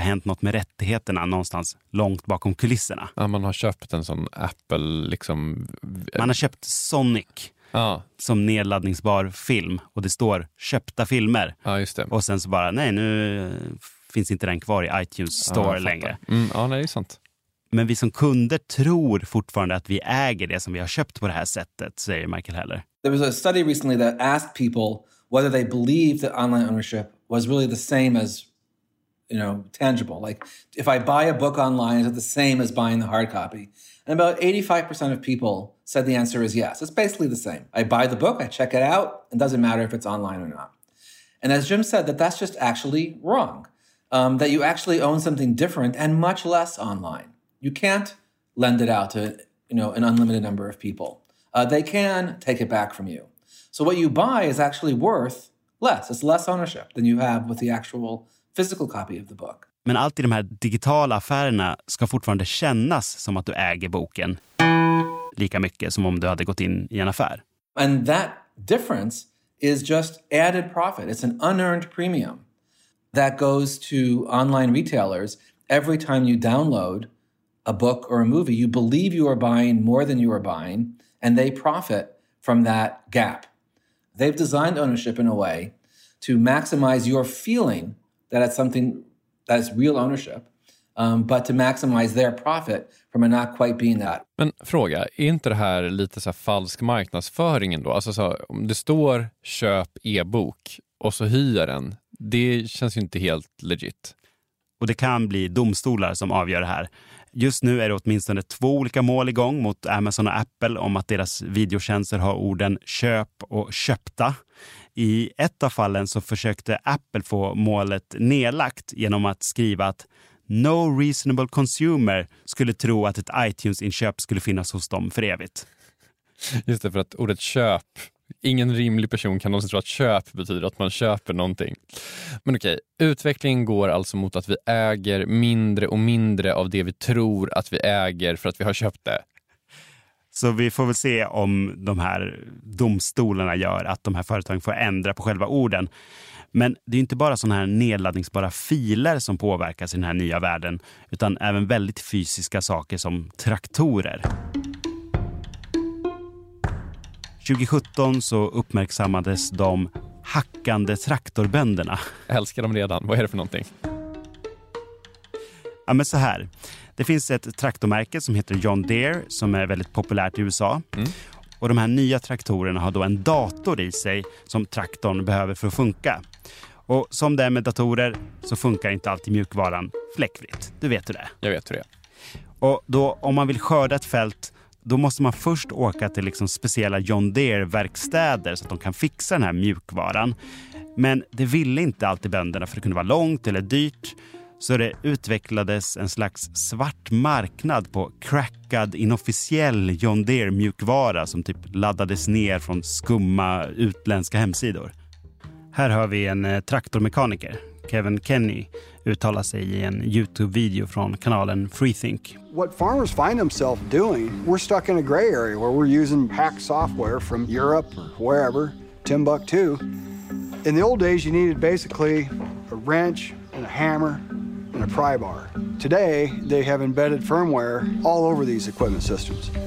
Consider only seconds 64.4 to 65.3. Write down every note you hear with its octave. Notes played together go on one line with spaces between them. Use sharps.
E3